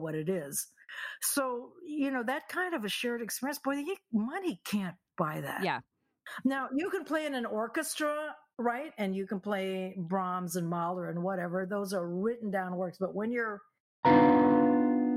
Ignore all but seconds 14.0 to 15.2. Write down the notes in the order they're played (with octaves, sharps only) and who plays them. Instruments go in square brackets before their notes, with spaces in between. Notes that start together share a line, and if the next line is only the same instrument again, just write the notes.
[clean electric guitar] B3 D4 D#4 F4 B4 A#5